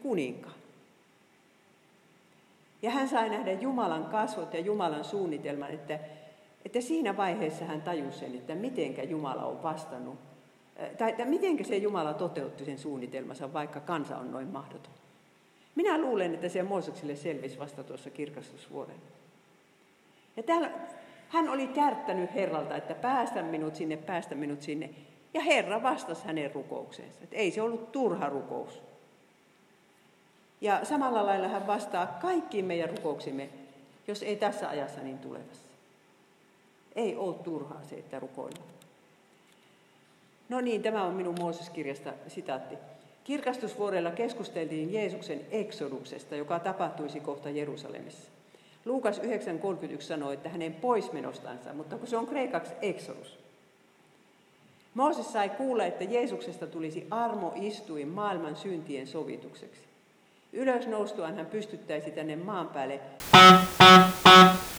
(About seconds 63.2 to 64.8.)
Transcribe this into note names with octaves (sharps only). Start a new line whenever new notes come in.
F#3
F#3
F#3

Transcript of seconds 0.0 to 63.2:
kuninkaan. Ja hän sai nähdä Jumalan kasvot ja Jumalan suunnitelman, että, että siinä vaiheessa hän tajusi sen, että mitenkä Jumala on vastannut, tai että mitenkä se Jumala toteutti sen suunnitelmansa, vaikka kansa on noin mahdoton. Minä luulen, että se Moosekselle selvisi vasta tuossa kirkastusvuoden. Ja täällä, hän oli kärttänyt Herralta, että päästä minut sinne, päästä minut sinne. Ja Herra vastasi hänen rukoukseensa. Että ei se ollut turha rukous. Ja samalla lailla hän vastaa kaikkiin meidän rukouksimme, jos ei tässä ajassa, niin tulevassa. Ei ole turhaa se, että rukoillaan. No niin, tämä on minun Mooses-kirjasta sitaatti. Kirkastusvuorella keskusteltiin Jeesuksen eksoduksesta, joka tapahtuisi kohta Jerusalemissa. Luukas 9.31 sanoi, että hänen poismenostansa, mutta kun se on kreikaksi eksodus. Mooses sai kuulla, että Jeesuksesta tulisi armo istuin maailman syntien sovitukseksi. Ylös noustuaan hän pystyttäisi tänne maan päälle